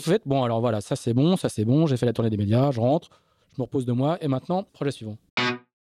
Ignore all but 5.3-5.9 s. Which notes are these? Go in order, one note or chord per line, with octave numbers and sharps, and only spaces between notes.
B2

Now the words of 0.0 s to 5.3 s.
faites? Bon alors voilà, ça c'est bon, ça c'est bon, j'ai fait la tournée des médias, je rentre, je me repose de moi et maintenant projet suivant.